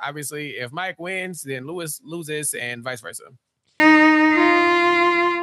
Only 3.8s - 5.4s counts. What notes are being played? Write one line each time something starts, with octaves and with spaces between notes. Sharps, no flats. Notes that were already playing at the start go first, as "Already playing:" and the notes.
Already playing: D#4
F4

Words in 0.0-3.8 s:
Obviously, if Mike wins, then Louis loses, and vice versa.